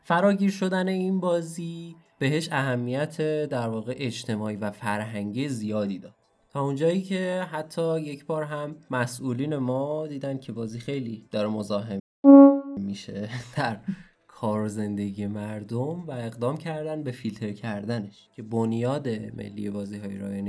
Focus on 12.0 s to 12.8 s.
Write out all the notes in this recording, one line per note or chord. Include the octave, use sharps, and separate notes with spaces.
C#4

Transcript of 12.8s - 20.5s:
میشه در کار زندگی مردم و اقدام کردن به فیلتر کردنش که بنیاد ملی بازی های رایانه